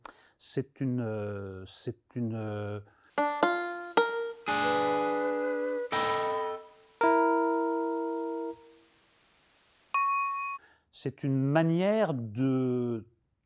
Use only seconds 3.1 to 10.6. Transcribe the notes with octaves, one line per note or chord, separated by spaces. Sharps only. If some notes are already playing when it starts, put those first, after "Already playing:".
D4
F4
A#4
D4 G#4
B4
A4 D#5 G5 B5
E4 A#4
C#6